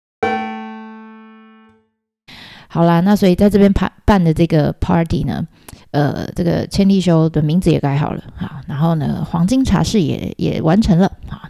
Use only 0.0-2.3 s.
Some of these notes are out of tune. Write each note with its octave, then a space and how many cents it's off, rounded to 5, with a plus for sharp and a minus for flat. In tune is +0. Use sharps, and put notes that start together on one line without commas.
A3 +0 G5 -30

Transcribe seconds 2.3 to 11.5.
好啦，那所以在这边办办的这个 party 呢。呃，这个千利休的名字也改好了啊，然后呢，黄金茶室也也完成了啊。